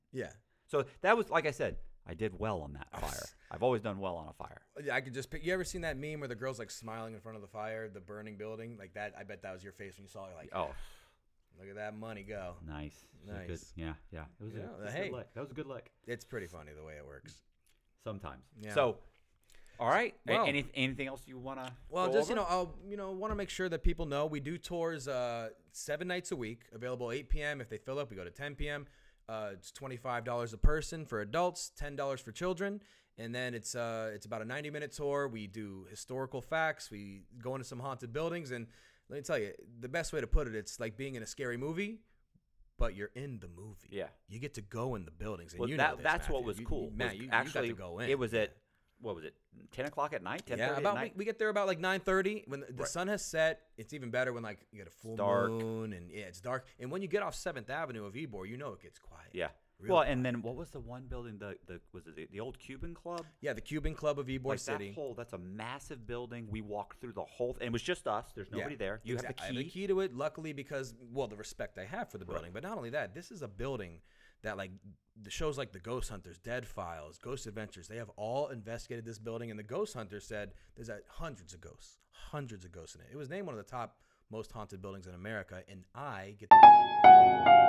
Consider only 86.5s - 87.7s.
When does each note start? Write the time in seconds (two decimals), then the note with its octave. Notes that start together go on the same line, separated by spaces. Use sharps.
86.51 A5
86.63 G#5
87.04 F#5
87.46 F5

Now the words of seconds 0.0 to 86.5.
Yeah. So that was like I said, I did well on that fire. I've always done well on a fire. Yeah, I could just pick. You ever seen that meme where the girl's like smiling in front of the fire, the burning building? Like that. I bet that was your face when you saw it. Like, Oh, at that money go. nice. A good- Nice. yeah, yeah. It was, Yeah, a, hey. That was a good luck. It's pretty funny the way it works. Sometimes. Yeah. So, all right. Well- any, anything else you want to? Well, just you know, I'll you know want to make sure that people know we do tours uh, seven nights a week, available 8 p.m. If they fill up, we go to 10 p.m. Uh, it's twenty five dollars a person for adults, ten dollars for children, and then it's uh it's about a 90 minute tour. We do historical facts. We go into some haunted buildings, and let me tell you, the best way to put it, it's like being in a scary movie. But you're in the movie. Yeah. you get to go in the buildings, and Well, you that, know this, that's what was You- cool. Matt, was you, actually you got to go in. It was at what was it? Ten o'clock at night. Ten Yeah, about we, we get there about like nine thirty when the, the Right. sun has set. It's even better when like you get a full dark. moon and yeah, it's dark. And when you get off Seventh Avenue of Ybor, you know it gets quiet. yeah. Real well, and then what was the one building? The the was it the, the old Cuban Club? yeah. The Cuban Club of Ybor like City. that whole that's a massive building. We walked through the whole, and it was just us. There's Yeah, nobody there. You exact- have I the have key. the key to it. Luckily, because well, the respect I have for the building, but not only that, this is a building that like the shows like the Ghost Hunters, Dead Files, Ghost Adventures. They have all investigated this building, and the Ghost Hunter said there's uh, hundreds of ghosts, hundreds of ghosts in it. It was named one of the top most haunted buildings in America, and I get